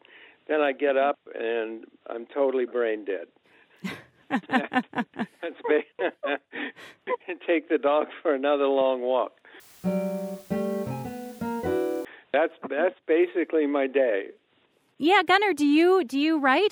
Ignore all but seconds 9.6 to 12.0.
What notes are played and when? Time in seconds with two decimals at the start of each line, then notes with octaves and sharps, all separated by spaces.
9.84 F#3 G3 D5
10.50 G3 A3 G4
10.86 C3 G#5
11.05 B3
11.41 A#3
11.63 D4 E4 F#4 B4